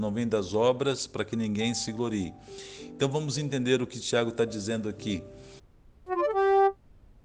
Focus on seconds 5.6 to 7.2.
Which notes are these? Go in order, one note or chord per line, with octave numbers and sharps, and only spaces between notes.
F#4
F4
D5
A4
G4